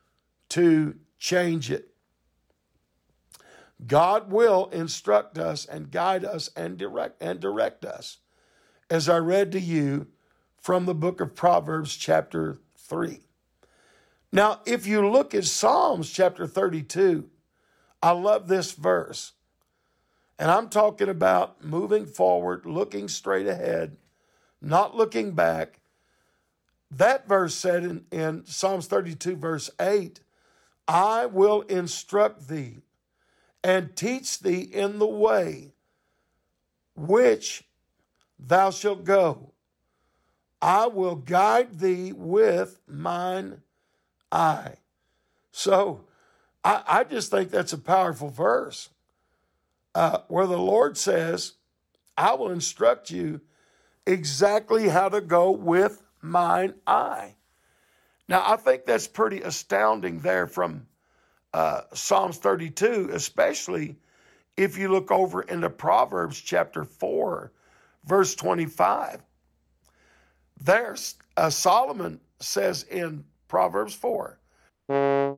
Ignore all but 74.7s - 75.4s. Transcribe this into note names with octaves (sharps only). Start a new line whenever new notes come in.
C#3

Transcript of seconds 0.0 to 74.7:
to change it? God will instruct us and guide us and direct and direct us. As I read to you from the book of Proverbs chapter 3. Now, if you look at Psalms chapter 32, I love this verse. And I'm talking about moving forward, looking straight ahead, not looking back. That verse said in, in Psalms 32, verse 8, I will instruct thee and teach thee in the way which thou shalt go. I will guide thee with mine eye. So I, I just think that's a powerful verse uh, where the Lord says, I will instruct you exactly how to go with mine eye. Now, I think that's pretty astounding there from uh, Psalms 32, especially if you look over into Proverbs chapter 4, verse 25. There's uh, Solomon says in Proverbs 4,